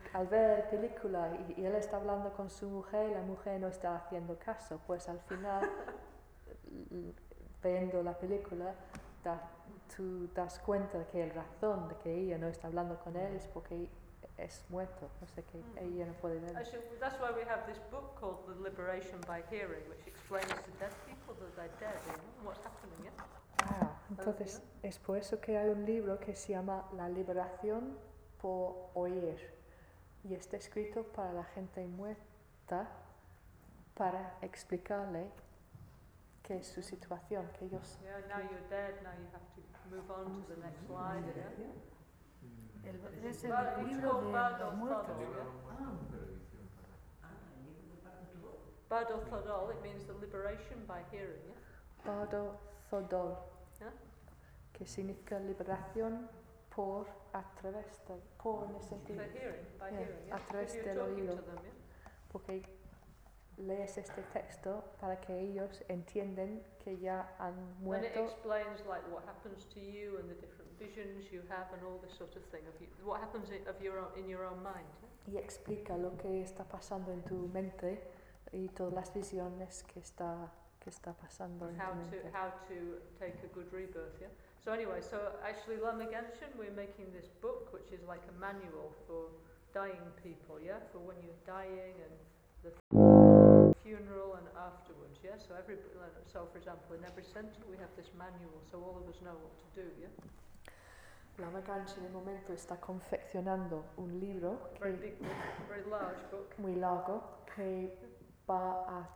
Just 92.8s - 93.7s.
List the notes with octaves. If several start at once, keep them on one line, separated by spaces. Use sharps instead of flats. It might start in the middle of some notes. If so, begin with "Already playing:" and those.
G#1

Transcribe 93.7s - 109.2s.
funeral and afterwards. Yeah. So every so for example, in every centre we have this manual, so all of us know what to do. Yeah. La Maganche en el momento está confeccionando un libro Very big book, very large book. muy largo que va a